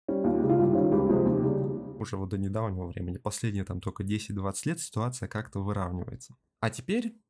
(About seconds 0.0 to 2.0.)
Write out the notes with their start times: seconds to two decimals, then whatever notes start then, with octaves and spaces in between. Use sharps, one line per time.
0.08 G3 C#4
0.24 D#2 F4
0.37 C#3 G#3 G4
0.49 F4
0.58 G2 G4
0.73 D#3 G3 C#4 F4
0.92 C#2 G4
1.09 C3 F3 G#3
1.25 D#2
1.43 C#3 G3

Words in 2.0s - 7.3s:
уже вот до недавнего времени, последние там только 10-20 лет ситуация как-то выравнивается. А теперь